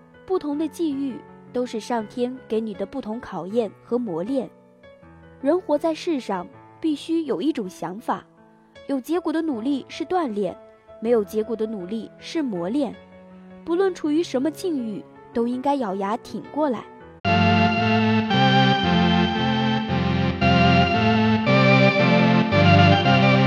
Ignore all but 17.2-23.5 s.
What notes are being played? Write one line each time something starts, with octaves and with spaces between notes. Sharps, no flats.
G2 F3 A3 F5
A2 A3
C3 G3 G5
F2 F3 A3
C3 A3
F2 C3 G3
F2 C3 G3 F5
A2 A3
C3 G3 D5
C3 F3 A3
G2 D3 F3 D5
F5
F5
G5
C3 G3 F5
D5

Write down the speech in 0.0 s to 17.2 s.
不同的际遇。都是上天给你的不同考验和磨练。人活在世上，必须有一种想法：有结果的努力是锻炼，没有结果的努力是磨练。不论处于什么境遇，都应该咬牙挺过来，